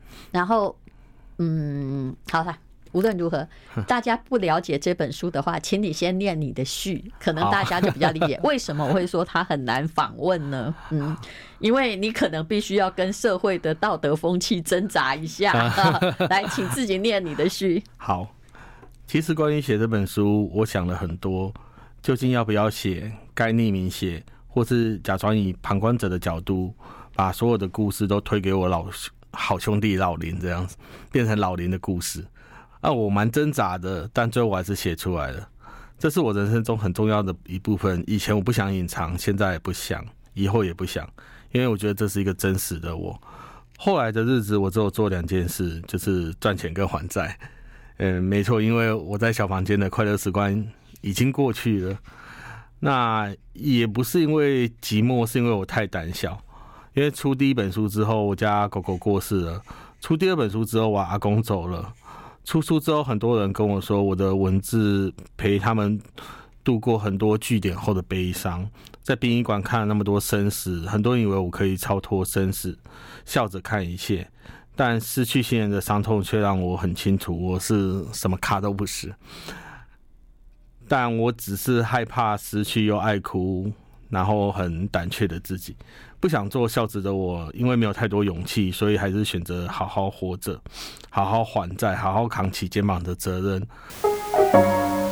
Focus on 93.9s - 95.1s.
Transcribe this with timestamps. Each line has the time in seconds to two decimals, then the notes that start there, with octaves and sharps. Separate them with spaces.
94.04 G#4
94.34 G4 D#5 F#5
94.53 G2 C#5 F5 A#5